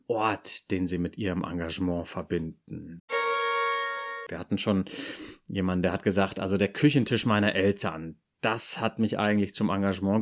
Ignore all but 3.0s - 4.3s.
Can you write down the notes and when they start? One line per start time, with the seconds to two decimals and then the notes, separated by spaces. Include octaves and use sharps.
3.11 A#4 C#5